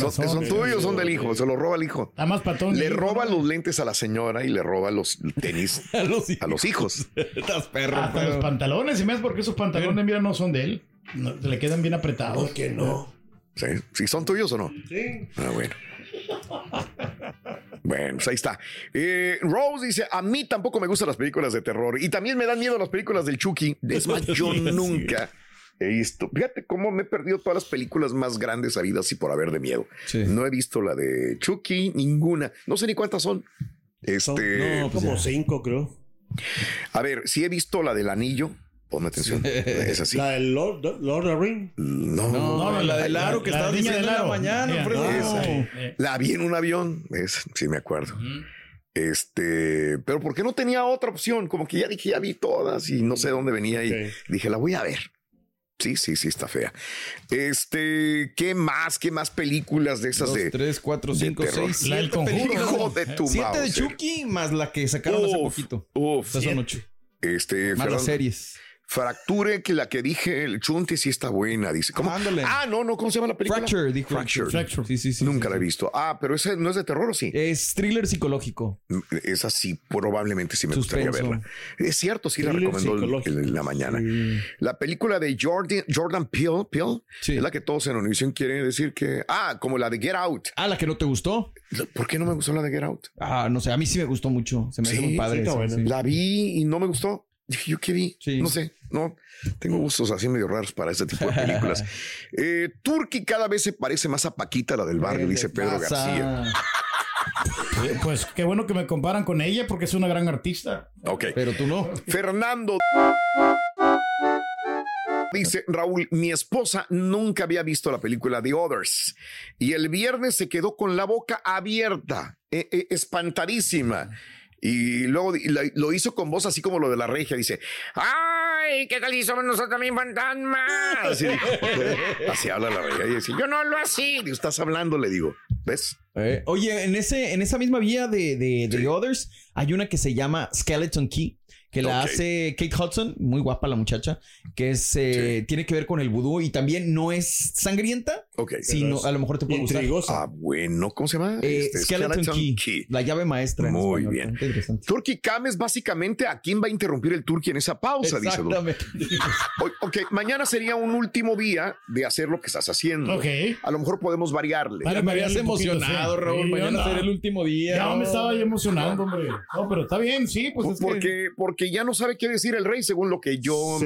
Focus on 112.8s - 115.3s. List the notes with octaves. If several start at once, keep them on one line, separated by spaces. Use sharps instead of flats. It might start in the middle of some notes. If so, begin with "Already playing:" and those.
Already playing: F5
C#4 E4 G4
C#4 E4 G4
C#4 E4 G4 F#5
D4 F#4 A4
F#5
D4 F#4 A4 G5
G#5
G#5
G5
D4 F#4 A4 F5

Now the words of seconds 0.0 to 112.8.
razón. son tuyos, son del hijo. Se los roba el hijo. Está más patón. Le hijo, roba ¿no? los lentes a la señora y le roba los tenis A los a los hijos. Estás perro, Hasta pero- los pantalones. Y más porque esos pantalones, mira, no son de él. No, le quedan bien apretados. ¿Por qué no? ¿Sí? ¿Sí son tuyos o no? Sí. Ah, bueno. Bueno, pues ahí está. Eh, Rose dice, a mí tampoco me gustan las películas de terror y también me dan miedo las películas del Chucky. Es más, yo nunca he visto. Fíjate cómo me he perdido todas las películas más grandes habidas y por haber de miedo. Sí. No he visto la de Chucky, ninguna. No sé ni cuántas son. Este, no, pues como ya. cinco, creo. a ver, sí he visto la del anillo. Ponme atención. Es así. La del Lord, Lord of the Ring. No, No, No, la del aro que niña diciendo en la mañana, esa. Eh, La vi en un avión. Es, sí, me acuerdo. Este, pero ¿por qué no tenía otra opción? Como que ya dije, ya vi todas y no sé dónde venía y dije, la voy a ver. Sí, sí, sí, está fea. Este, ¿qué más? ¿Qué más películas de esas Dos, de tres, cuatro, de cinco, terror. seis, La del siete conjuro. Hijo de tu Siete de. Chucky más la que sacaron hace Uf, poquito. uf. Esas son ocho. Este, Más Fernando, las series. Fracture, que la que dije, el Chunti sí está buena, dice. ¿Cómo? Ándale. Ah, no, no, ¿cómo se llama la película? Fracture, dijo. Fracture. Fracture. Sí, sí, sí. Nunca sí, la he visto. Ah, pero ese no es de terror o sí. Es thriller psicológico. Esa sí, probablemente sí me gustaría verla. Es cierto, sí la recomendó en- la mañana. Sí. La película de Jordan, Jordan Peele, Peele Sí. es la que todos en Univision quieren decir que, ah, como la de Get Out. Ah, la que no te gustó. ¿Por qué no me gustó la de Get Out? Ah, no sé. A mí sí me gustó mucho. Se me Sí, hizo muy padre. esa. La vi y no me gustó. Dije, ¿yo qué vi? Sí. No sé, no. Tengo gustos así medio raros para este tipo de películas. eh, Turkey cada vez se parece más a Paquita, la del barrio, dice Pedro Pasa. García. Pues qué bueno que me comparan con ella porque es una gran artista. Ok. Pero tú no. Fernando